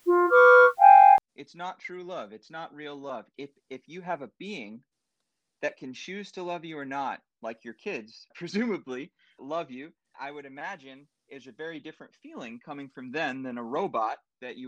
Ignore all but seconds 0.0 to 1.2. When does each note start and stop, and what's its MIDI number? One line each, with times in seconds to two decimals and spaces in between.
0.06 0.25 65
0.29 0.65 71
0.29 0.65 85
0.29 0.65 86
0.29 0.65 89
0.79 1.13 77
0.79 1.13 79
0.79 1.13 80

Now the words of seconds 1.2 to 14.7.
it's not true love. It's not real love. If if you have a being that can choose to love you or not like your kids presumably love you i would imagine is a very different feeling coming from them than a robot that you